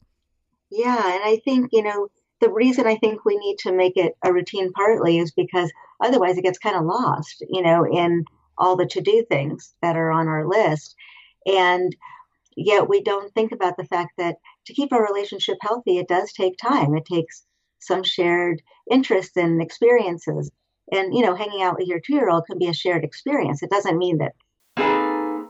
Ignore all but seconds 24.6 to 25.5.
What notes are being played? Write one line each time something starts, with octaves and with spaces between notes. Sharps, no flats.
A#3 C4 D#4 G#4 A4 B4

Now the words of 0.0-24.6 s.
Yeah, and I think, you know, the reason I think we need to make it a routine partly is because otherwise it gets kind of lost, you know, in all the to do things that are on our list. And yet we don't think about the fact that to keep our relationship healthy, it does take time. It takes some shared interests and experiences. And, you know, hanging out with your two year old can be a shared experience. It doesn't mean that